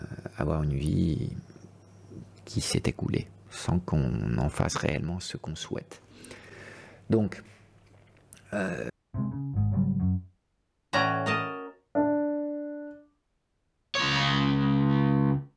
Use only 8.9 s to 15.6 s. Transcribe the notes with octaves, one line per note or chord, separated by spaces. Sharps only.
C3 G#3
C#3
G#1 G#2
G#1 C#3 F#3 G3
F#2
A2 E3 C#4 F#4 D5 A#5
A#4 D#5 A5
D4
C#2 C#5